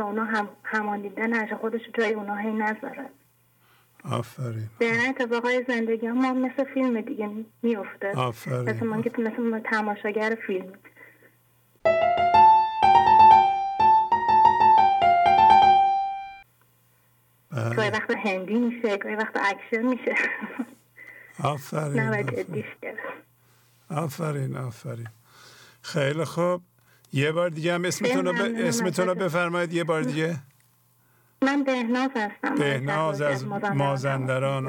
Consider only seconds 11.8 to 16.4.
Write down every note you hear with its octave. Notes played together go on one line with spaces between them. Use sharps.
E5
F5
F5
A5
G5
A#5
A5
A5
G5
A5
A#5
A5
A#5
A5
G5
F5
G5
A5
G5
G5